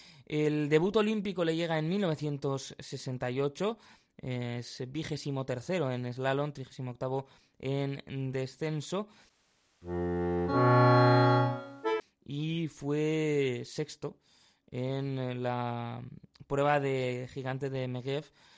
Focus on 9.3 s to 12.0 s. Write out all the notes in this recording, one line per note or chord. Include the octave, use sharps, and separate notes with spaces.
F2
B2 C#4
E4 A4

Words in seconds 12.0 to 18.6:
y fue sexto en la prueba de gigante de Megev